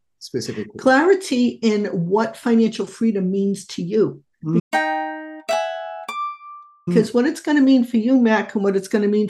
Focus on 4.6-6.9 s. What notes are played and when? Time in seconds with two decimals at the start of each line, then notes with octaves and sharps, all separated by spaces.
4.73 D#4 G5
5.49 E5 F#5 G#5
6.08 D6